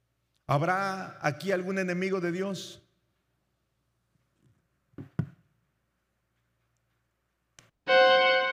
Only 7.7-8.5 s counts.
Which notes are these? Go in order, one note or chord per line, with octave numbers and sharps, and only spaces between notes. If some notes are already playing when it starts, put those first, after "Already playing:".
C5 F#5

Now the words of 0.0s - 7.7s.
¿Habrá aquí algún enemigo de Dios?